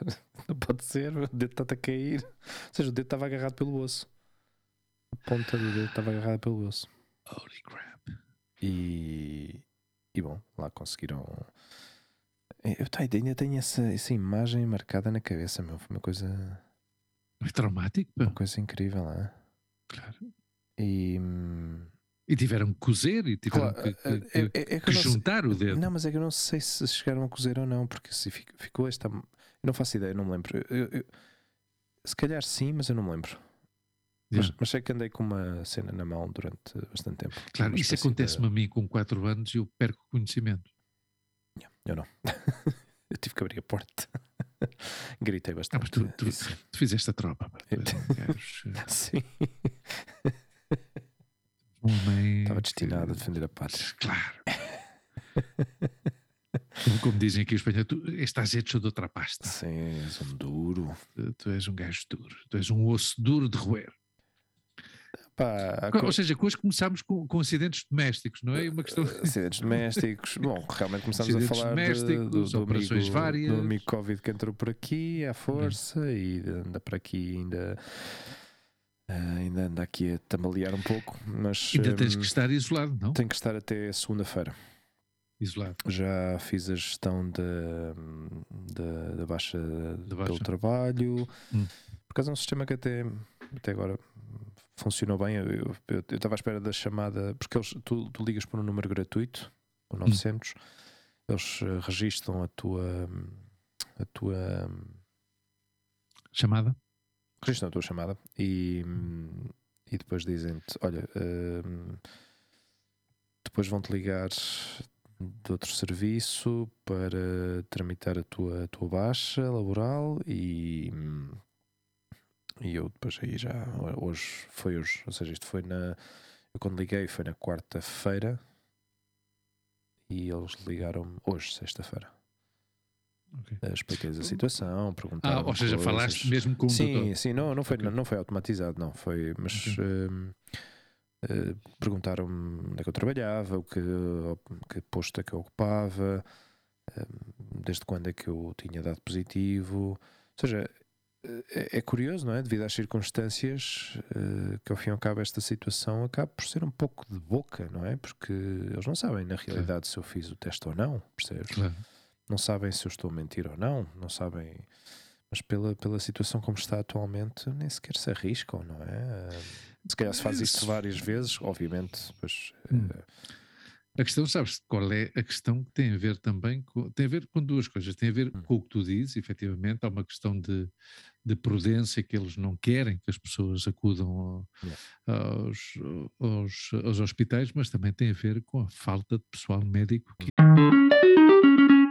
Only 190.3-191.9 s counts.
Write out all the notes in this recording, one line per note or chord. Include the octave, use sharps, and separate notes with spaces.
D#3
D3
C#4
D5
F#4
D#4
G4
C#4
C#4
C#4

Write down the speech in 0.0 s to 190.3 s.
não pode ser, o dedo está a cair. Ou seja, o dedo estava agarrado pelo osso. A ponta do dedo estava agarrada pelo osso. Holy crap. E, e bom, lá conseguiram. Eu tá, ainda tenho essa, essa imagem marcada na cabeça, meu. Foi uma coisa, Foi traumático, pá. uma coisa incrível lá. Claro. E. hum, E tiveram que cozer e tiveram Claro, que, que- é- que- é- é que que eu não sei- juntar o dedo. Não, mas é que eu não sei se chegaram a cozer ou não, porque se fic- ficou esta. Eu não faço ideia, não me lembro. Eu- eu- se calhar sim, mas eu não me lembro. Mas, mas sei que andei com uma cena na mão durante bastante tempo. Claro, isso acontece-me a mim com 4 anos e eu perco o conhecimento. de- Eu não. eu tive que abrir a porta. Gritei Ah, mas bastante. tu, tu, tu fizeste a tropa. Sim, homem estava destinado a defender a pátria. Claro. como, dizem aqui os espanhóis, tu estás hecho de outra pasta. Sim, és um duro. Tu, tu és um gajo duro. Tu és um osso duro de roer. Pá, Ou co- seja, hoje começámos com, com acidentes domésticos, não é? Uma questão. acidentes domésticos. Bom, realmente começamos a Acidentes falar de, domésticos, do, do, operações amigo, várias. do amigo Covid que entrou por aqui à força e anda por aqui ainda. Ah, ainda anda aqui a tambalear um pouco, mas Ainda tens hum, que estar isolado, não? tenho que estar até segunda-feira. Isolado. Já fiz a gestão da, da, baixa, baixa. pelo trabalho. Hum. Por acaso é um sistema que até, até agora funcionou bem. Eu estava à espera da chamada, porque eles, tu, tu ligas por um número gratuito, o 900, eles eh, registram a tua. A tua Chamada? Registram a tua chamada e, hum, e depois dizem-te: Olha, hum, depois vão-te ligar de outro serviço para tramitar a tua, a tua baixa laboral e, hum, e eu depois aí já hoje foi hoje, ou seja, isto foi na eu quando liguei foi na quarta-feira e eles ligaram-me hoje, sexta-feira. Ok. Eh, Expliquei-lhes a situação, perguntaram. Ah, ou seja, coisas. falaste mesmo com o Sim, doutor. sim, não, não, foi, Ok. não foi automatizado, não. Foi, mas Ok. hum, eh, perguntaram-me onde é que eu trabalhava, o que, que posto é que eu ocupava, hum, desde quando é que eu tinha dado positivo. Ou seja, é, é curioso, não é? Devido às circunstâncias eh, que ao fim e ao cabo esta situação acaba por ser um pouco de boca, não é? Porque eles não sabem na realidade se eu fiz o teste ou não, percebes? Claro. Não sabem se eu estou a mentir ou não, não sabem. Mas pela, pela situação como está atualmente, nem sequer se arriscam, não é? Se calhar se faz isto Isso. várias vezes, obviamente, pois, Hum. eh, A questão, sabes qual é a questão que tem a ver também com, tem a ver com duas coisas. Tem a ver Hum. com o que tu dizes, efetivamente, há uma questão de, de prudência que eles não querem que as pessoas acudam ao- aos, aos, aos hospitais, mas também tem a ver com a falta de pessoal médico que